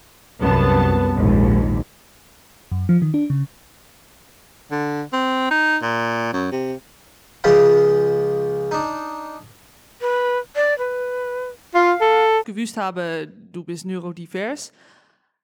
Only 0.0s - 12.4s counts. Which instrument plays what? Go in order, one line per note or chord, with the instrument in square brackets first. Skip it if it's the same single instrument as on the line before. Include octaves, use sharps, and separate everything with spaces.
[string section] C2 F#2 B3 A5
A#1 D#2 G#2
[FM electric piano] F#2
F3
D#3
D4
C#3
[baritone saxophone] D3
C4
D#4
A#2
F#2
C3
[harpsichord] C#2 F3 G#3 F4 C5 B5
D4 D#4
[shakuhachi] B4
D5
B4
[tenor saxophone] F4 [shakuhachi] F5
[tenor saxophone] A4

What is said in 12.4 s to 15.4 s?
gewusst habe, du bist neurodivers,